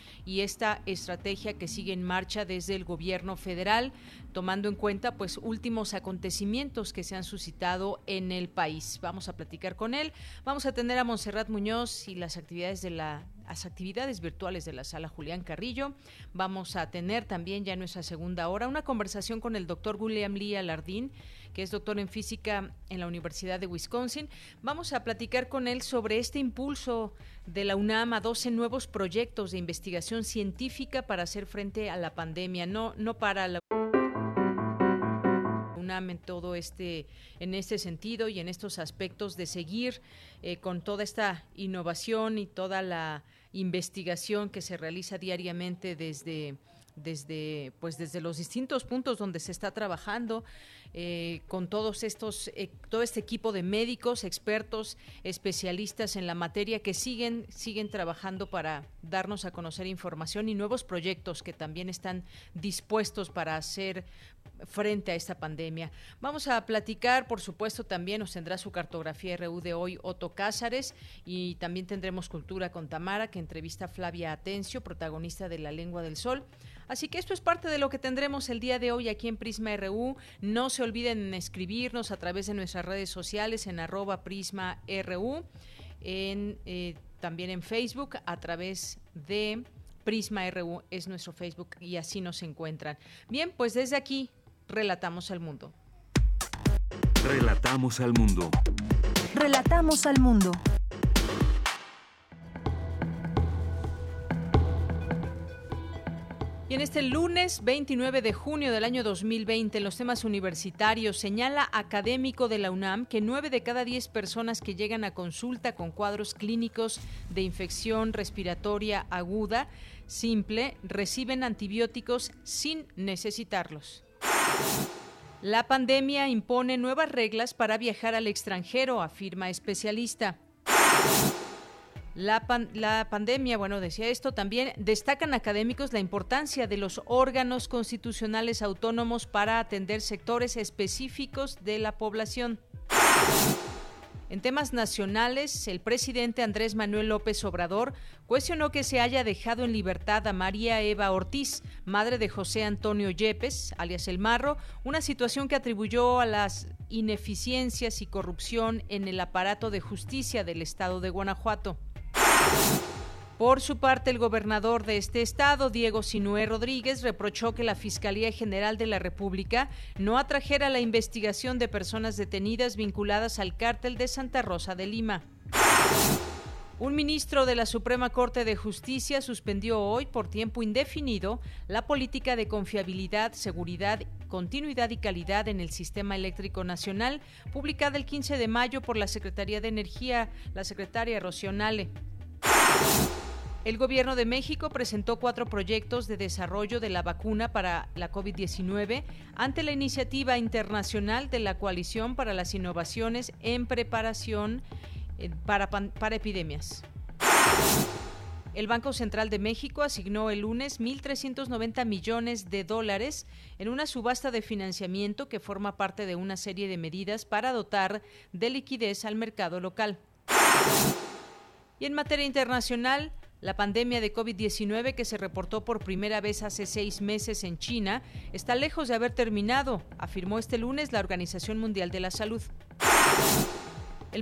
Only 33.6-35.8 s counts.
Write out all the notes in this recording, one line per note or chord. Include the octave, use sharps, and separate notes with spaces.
A3
C4 G4
A2
G3 C4 F#4
A2
G3 C4 F#4
A2
G3 C4 F#4
A2